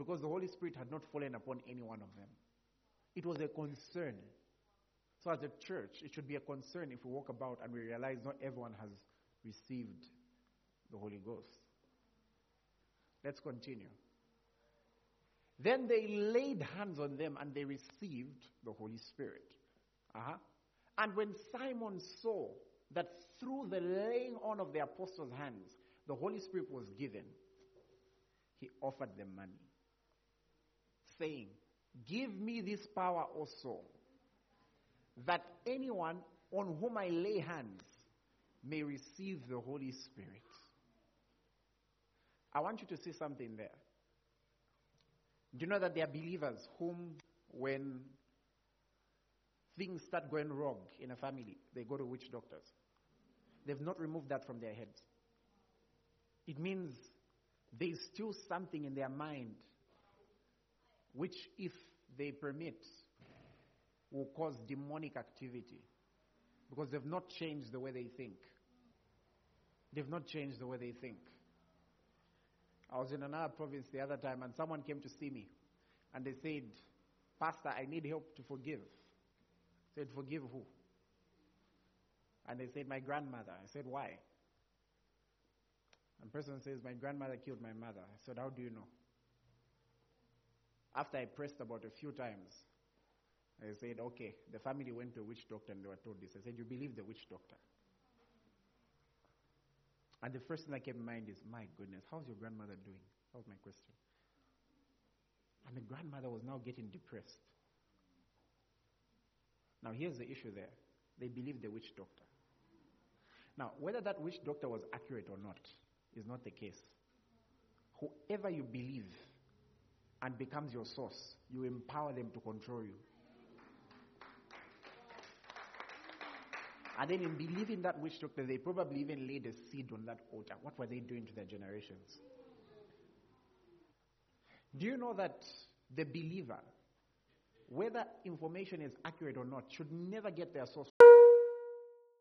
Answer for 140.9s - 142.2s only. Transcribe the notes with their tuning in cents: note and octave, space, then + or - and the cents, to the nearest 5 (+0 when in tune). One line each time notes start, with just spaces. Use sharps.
A#4 +40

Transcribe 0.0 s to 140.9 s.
because the Holy Spirit had not fallen upon any one of them. It was a concern. So, as a church, it should be a concern if we walk about and we realize not everyone has received the Holy Ghost. Let's continue. Then they laid hands on them and they received the Holy Spirit. Uh-huh. And when Simon saw that through the laying on of the apostles' hands, the Holy Spirit was given, he offered them money, saying, Give me this power also, that anyone on whom I lay hands may receive the Holy Spirit. I want you to see something there. Do you know that there are believers whom, when things start going wrong in a family, they go to witch doctors? They've not removed that from their heads. It means there's still something in their mind which, if they permit, will cause demonic activity because they've not changed the way they think. They've not changed the way they think. I was in another province the other time and someone came to see me and they said, Pastor, I need help to forgive. I said, Forgive who? And they said, My grandmother. I said, Why? And person says, My grandmother killed my mother. I said, How do you know? After I pressed about a few times, I said, Okay, the family went to a witch doctor and they were told this. I said, You believe the witch doctor? And the first thing that came in mind is, My goodness, how's your grandmother doing? That was my question. And the grandmother was now getting depressed. Now, here's the issue there. They believed the witch doctor. Now, whether that witch doctor was accurate or not, is not the case. Whoever you believe and becomes your source, you empower them to control you. And then in believing that witch doctor, they probably even laid a seed on that altar. What were they doing to their generations? Do you know that the believer, whether information is accurate or not, should never get their source